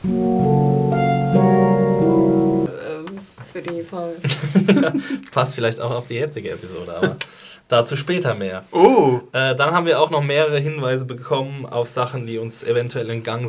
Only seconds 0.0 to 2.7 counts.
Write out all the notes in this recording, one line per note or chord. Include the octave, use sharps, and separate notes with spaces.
F#3 A#3
C#3 F3 A4
F5
F#3 G3 F#4 A#4 C#5
F3 E4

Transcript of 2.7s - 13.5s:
ähm, für die Folge. Passt vielleicht auch auf die jetzige Episode, aber dazu später mehr. Oh! Äh, dann haben wir auch noch mehrere Hinweise bekommen auf Sachen, die uns eventuell entgangen